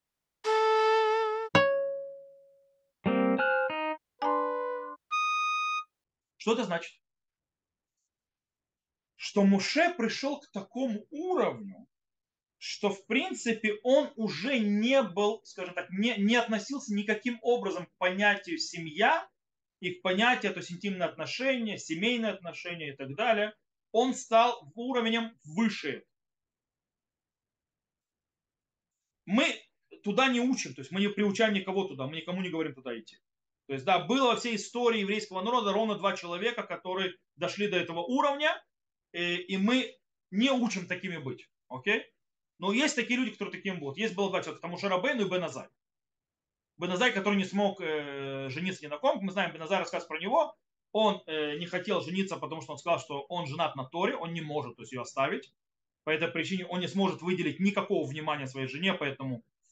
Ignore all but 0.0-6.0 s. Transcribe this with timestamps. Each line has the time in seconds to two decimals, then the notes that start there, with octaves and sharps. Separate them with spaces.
0.45 A4
1.55 C#5
3.06 G3 A#3 C4
3.38 C5 G#5 F6 F#6
3.70 D#4
4.22 D4 B4 G#5 A#5 C6
5.12 D#6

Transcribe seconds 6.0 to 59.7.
Что это значит? что Муше пришел к такому уровню, что в принципе он уже не был, скажем так, не, не относился никаким образом к понятию семья и к понятию, то есть интимные отношения, семейные отношения и так далее. Он стал уровнем выше. Мы туда не учим, то есть мы не приучаем никого туда, мы никому не говорим туда идти. То есть, да, было во всей истории еврейского народа ровно два человека, которые дошли до этого уровня, Э, и мы не учим такими быть. Окей? Но есть такие люди, которые таким будут. Есть было два человека, это Мушарабейну и Беназай. Беназай, который не смог э, жениться ни на ком. Мы знаем, Беназай рассказ про него. Он э, не хотел жениться, потому что он сказал, что он женат на Торе, он не может то есть, ее оставить. По этой причине он не сможет выделить никакого внимания своей жене, поэтому